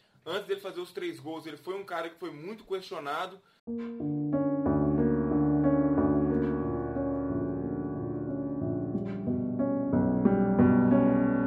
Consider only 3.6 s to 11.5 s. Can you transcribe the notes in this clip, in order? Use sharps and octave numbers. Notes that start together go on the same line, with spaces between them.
A#3
D3
C#4
D2
A#3
D3
C#4
D2
A#3
A#2
C#4
A#1
A#3
A#2
C#4
A#1
G3
B2
C#4
B1
G3
B2
C#4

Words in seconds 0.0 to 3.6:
Antes dele fazer os três gols, ele foi um cara que foi muito questionado.